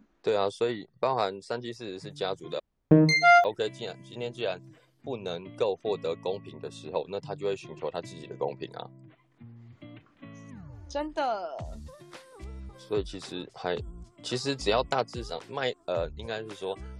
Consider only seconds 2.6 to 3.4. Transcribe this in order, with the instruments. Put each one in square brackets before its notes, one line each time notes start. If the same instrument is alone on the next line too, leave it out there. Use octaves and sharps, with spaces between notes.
[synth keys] D#3
C7
[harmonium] F5